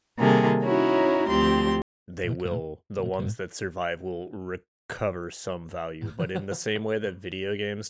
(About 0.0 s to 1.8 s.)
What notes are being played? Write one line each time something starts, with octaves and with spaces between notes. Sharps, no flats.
C3 D#3 G3 A#3 G#4 A4
C#4 D#4 E4 F#4 A#4 C#5
D2 F3 C4 G4 C6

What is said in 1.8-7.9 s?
they Okay. will. The Okay. ones that survive will recover some value, but in the same way that video games